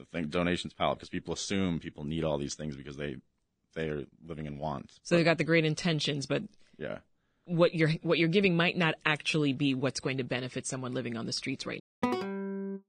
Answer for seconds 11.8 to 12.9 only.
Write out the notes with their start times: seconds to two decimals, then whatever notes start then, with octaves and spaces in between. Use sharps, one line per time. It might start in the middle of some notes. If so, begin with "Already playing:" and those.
12.03 B3
12.12 F#4
12.21 G3